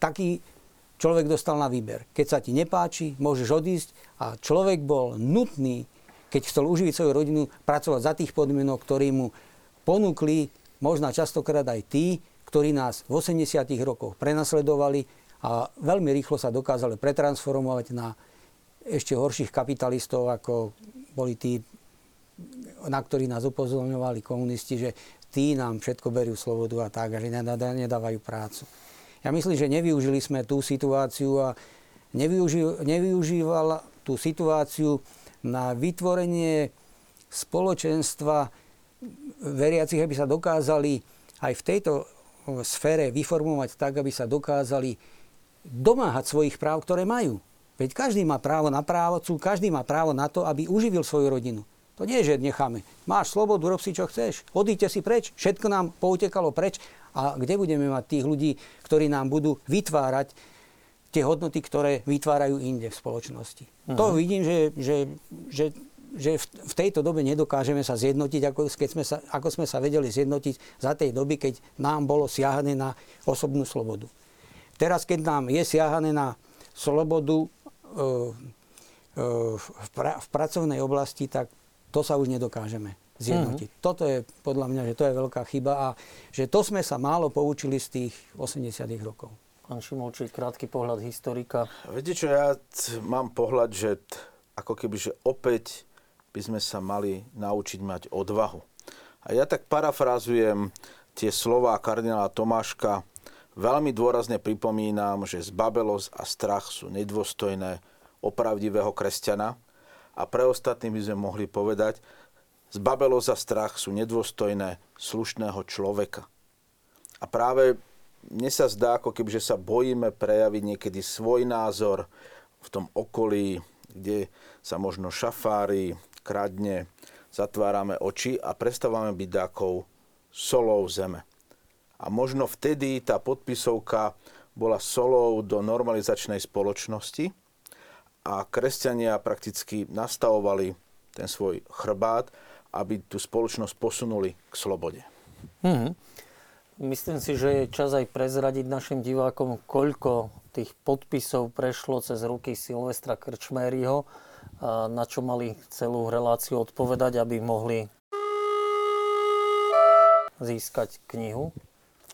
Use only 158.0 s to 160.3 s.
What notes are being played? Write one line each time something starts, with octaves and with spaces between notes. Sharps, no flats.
G#4
D5 E5